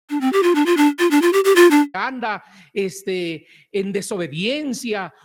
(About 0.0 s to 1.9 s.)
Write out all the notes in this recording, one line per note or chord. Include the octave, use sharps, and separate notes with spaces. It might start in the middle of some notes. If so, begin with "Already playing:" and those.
D4
C4
G4
F4
D4
F4
D4
F4
D4
F4
G4
G4
F4
D4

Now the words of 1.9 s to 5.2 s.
anda este en desobediencia